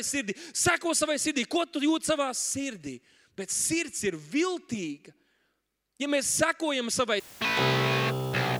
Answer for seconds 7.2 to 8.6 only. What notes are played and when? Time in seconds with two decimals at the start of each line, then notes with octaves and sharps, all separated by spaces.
7.42 A3 B4
7.57 C2
8.34 B1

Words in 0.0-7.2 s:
sirdī, seko savai sirdī, ko tu jūti savā sirdī. Bet sirds ir viltīga. Ja mēs sekojam savai